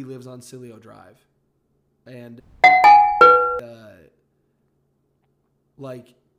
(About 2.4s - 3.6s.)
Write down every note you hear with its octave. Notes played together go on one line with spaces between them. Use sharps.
F#5
G#5
B4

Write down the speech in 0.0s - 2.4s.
lives on Cielo Drive, and